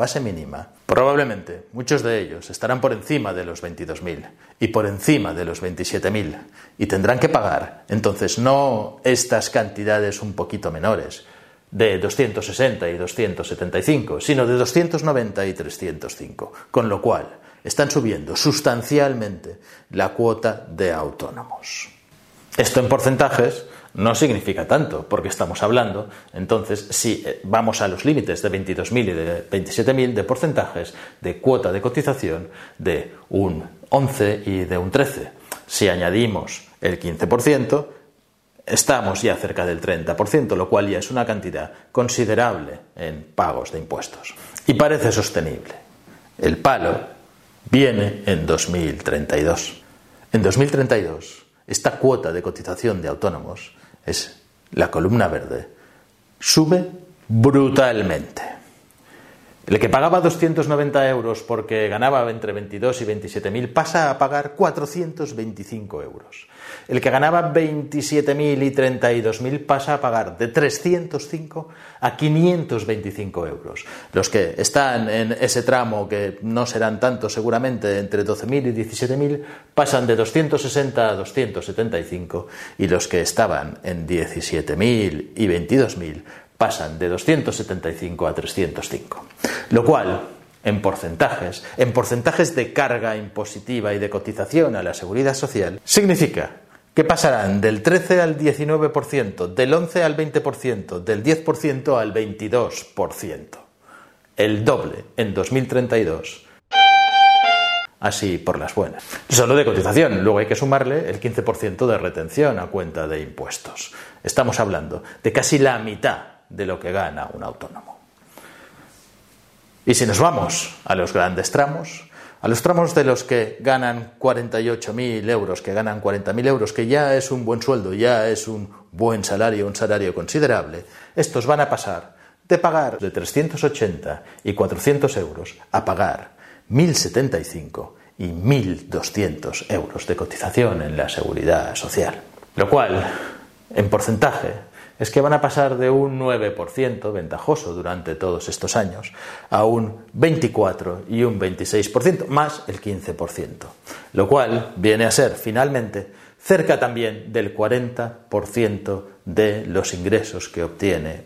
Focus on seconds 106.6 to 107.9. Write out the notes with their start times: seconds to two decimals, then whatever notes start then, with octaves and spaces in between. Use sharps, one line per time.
106.72 G5
107.09 G5
107.44 F5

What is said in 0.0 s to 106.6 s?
base mínima, probablemente muchos de ellos estarán por encima de los 22.000 y por encima de los 27.000 y tendrán que pagar entonces no estas cantidades un poquito menores, de 260 y 275, sino de 290 y 305, con lo cual están subiendo sustancialmente la cuota de autónomos. Esto en porcentajes no significa tanto, porque estamos hablando, entonces, si eh, vamos a los límites de 22.000 y de 27.000 de porcentajes de cuota de cotización de un 11 y de un 13. Si añadimos el 15%, estamos ya cerca del 30%, lo cual ya es una cantidad considerable en pagos de impuestos. Y parece sostenible. El palo viene en 2032. En 2032, esta cuota de cotización de autónomos es la columna verde, sube brutalmente. El que pagaba 290 euros porque ganaba entre 22 y 27 mil pasa a pagar 425 euros. El que ganaba 27.000 y 32.000 pasa a pagar de 305 a 525 euros. Los que están en ese tramo, que no serán tantos seguramente, entre 12.000 y 17.000, pasan de 260 a 275 y los que estaban en 17.000 y 22.000 pasan de 275 a 305. Lo cual, en porcentajes, en porcentajes de carga impositiva y de cotización a la seguridad social, significa que pasarán del 13 al 19%, del 11 al 20%, del 10% al 22%. El doble en 2032,